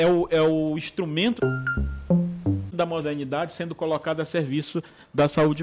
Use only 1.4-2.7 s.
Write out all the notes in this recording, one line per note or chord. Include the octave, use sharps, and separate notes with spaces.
C3 F6
F6
C#2
F3
G2